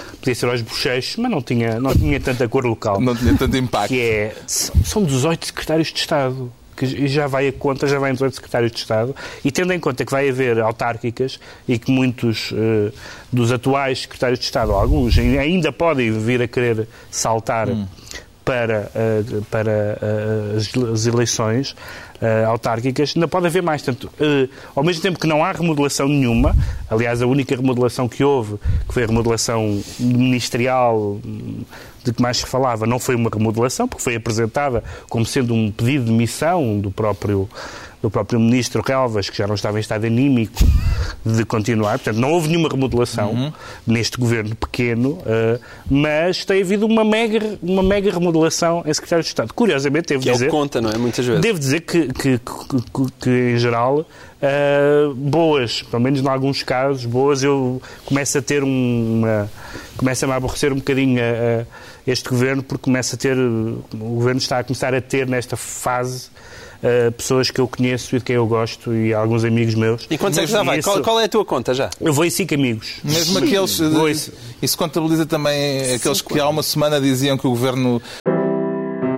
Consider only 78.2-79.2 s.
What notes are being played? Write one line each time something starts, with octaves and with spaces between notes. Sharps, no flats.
E3 G3 C4
C3